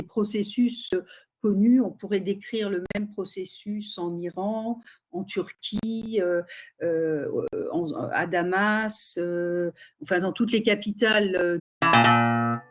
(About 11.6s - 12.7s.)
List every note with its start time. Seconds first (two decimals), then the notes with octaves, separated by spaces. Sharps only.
11.82 E3
11.93 A#2
12.04 A#2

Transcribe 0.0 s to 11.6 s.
processus On pourrait décrire le même processus en Iran, en Turquie, euh, euh, à Damas, euh, enfin dans toutes les capitales